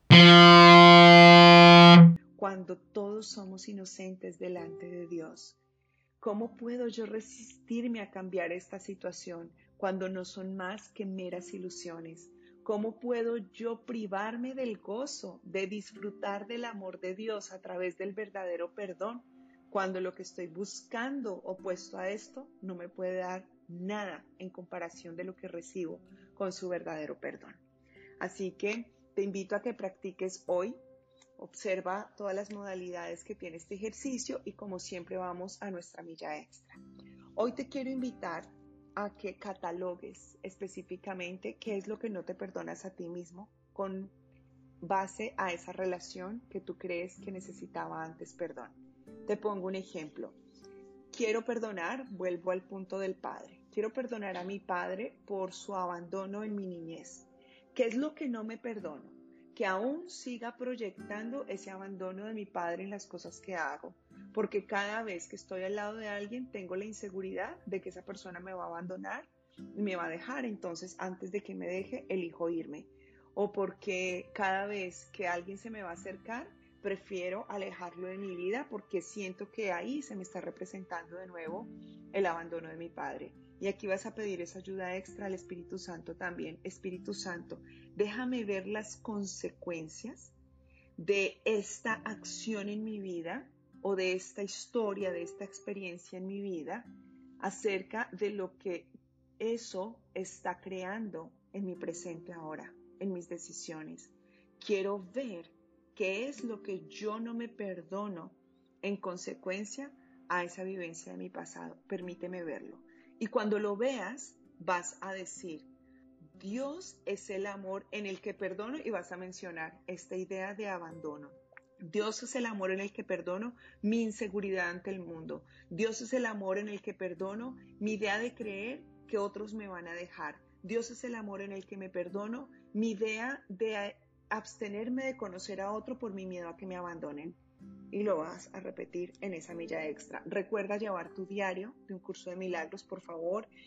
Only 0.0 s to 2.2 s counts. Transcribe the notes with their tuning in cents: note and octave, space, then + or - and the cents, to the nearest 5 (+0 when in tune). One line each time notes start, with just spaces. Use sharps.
F3 -20